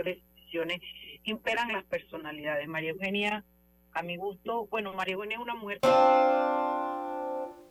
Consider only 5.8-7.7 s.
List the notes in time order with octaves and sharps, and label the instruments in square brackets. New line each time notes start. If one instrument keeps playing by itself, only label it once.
[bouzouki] C4 D4 E4 F4